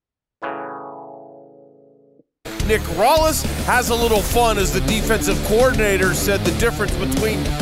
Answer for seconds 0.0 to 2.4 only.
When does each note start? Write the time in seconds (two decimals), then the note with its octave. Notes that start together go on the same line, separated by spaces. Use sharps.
0.42 A2 C#3 E3 F#3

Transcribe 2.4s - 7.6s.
Nick Rallis has a little fun as the defensive coordinator said the difference between